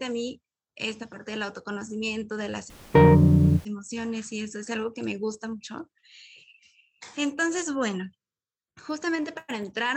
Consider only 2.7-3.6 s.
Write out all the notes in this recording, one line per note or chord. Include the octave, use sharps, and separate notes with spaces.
F2 D3 F#3 A#4